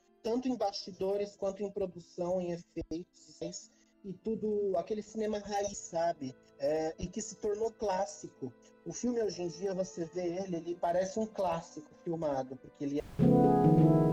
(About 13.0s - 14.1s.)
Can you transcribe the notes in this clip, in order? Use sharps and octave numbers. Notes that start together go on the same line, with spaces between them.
C#3 F3 A3 B3
G#4
D#3 F3
D#3 E4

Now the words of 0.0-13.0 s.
tanto em bastidores quanto em produção, em efeitos e tudo, aquele cinema raiz, sabe? É, e que se tornou clássico. O filme hoje em dia, você vê ele, ele parece um clássico filmado, porque ele